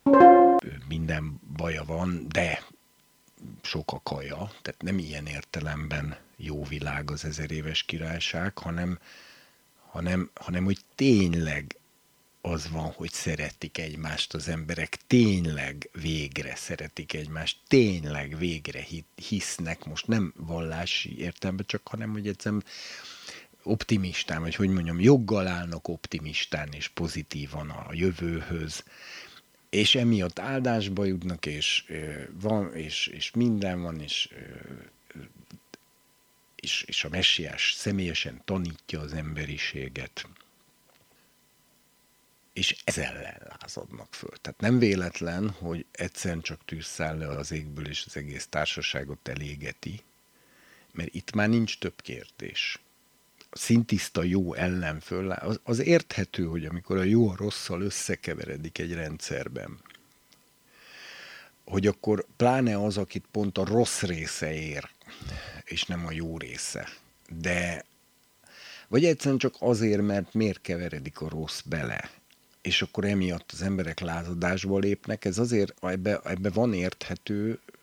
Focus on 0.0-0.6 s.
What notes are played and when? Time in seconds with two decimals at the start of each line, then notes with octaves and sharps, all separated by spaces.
0.06 C#4
0.13 C5
0.20 F4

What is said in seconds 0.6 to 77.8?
minden baja van, de sok a kaja, tehát nem ilyen értelemben jó világ az ezer éves királyság, hanem, hanem, hanem hogy tényleg az van, hogy szeretik egymást az emberek, tényleg végre szeretik egymást, tényleg végre hisznek, most nem vallási értelemben, csak hanem, hogy egyszerűen optimistán, vagy hogy mondjam, joggal állnak optimistán és pozitívan a jövőhöz, és emiatt áldásba jutnak, és van, és, és minden van, és, és, és a messiás személyesen tanítja az emberiséget, és ezzel lázadnak föl. Tehát nem véletlen, hogy egyszerűen csak tűzszáll le az égből, és az egész társaságot elégeti, mert itt már nincs több kérdés. A szintiszta jó ellen föl, az, az érthető, hogy amikor a jó a rosszal összekeveredik egy rendszerben, hogy akkor pláne az, akit pont a rossz része ér, és nem a jó része. De vagy egyszerűen csak azért, mert miért keveredik a rossz bele és akkor emiatt az emberek lázadásba lépnek. Ez azért, ebbe, ebbe van érthető,